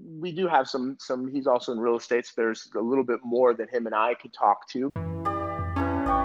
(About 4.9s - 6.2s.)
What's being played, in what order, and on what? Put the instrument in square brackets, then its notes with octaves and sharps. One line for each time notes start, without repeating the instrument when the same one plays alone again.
[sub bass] F#2 [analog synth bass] E3
[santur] G4 D5
[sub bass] F2
[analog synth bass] C#4 [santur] D4 E4 B4
[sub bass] A1 [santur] D5 G5 C#6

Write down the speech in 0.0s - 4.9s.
we do have some some. He's also in real estate, so there's a little bit more that him and I could talk to.